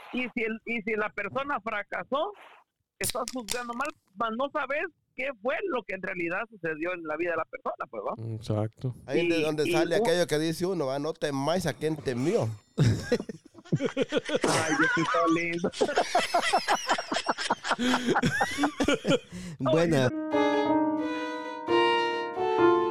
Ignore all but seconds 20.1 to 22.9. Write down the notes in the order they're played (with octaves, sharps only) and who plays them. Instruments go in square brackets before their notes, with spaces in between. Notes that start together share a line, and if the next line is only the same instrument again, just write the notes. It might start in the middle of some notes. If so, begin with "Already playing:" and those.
Already playing: [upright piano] D#4
[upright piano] D4 [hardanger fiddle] G#4
[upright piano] D#4
[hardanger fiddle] B4
[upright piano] F4 [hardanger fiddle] A#4
[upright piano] F#4 [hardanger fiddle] A4
[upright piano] F4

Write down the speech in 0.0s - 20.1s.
y, si, el, y si la persona fracasó, estás juzgando mal, mas no sabes qué fue lo que en realidad sucedió en la vida de la persona, pues va. Exacto. Ahí es de donde y sale aquello que dice uno, ¿va? No temáis a quien temió. Ay, Diosito lindo. Buena.